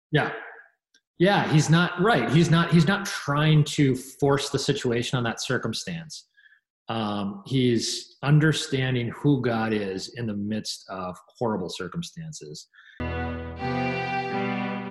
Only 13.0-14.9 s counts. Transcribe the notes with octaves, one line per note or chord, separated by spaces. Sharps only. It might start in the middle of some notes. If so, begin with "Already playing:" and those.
Already playing: E2 B2 B3
C3 F3 B3 G4
B2 G3 B3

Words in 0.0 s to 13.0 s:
Yeah yeah he's not right he's not he's not trying to force the situation on that circumstance um, he's understanding who God is in the midst of horrible circumstances.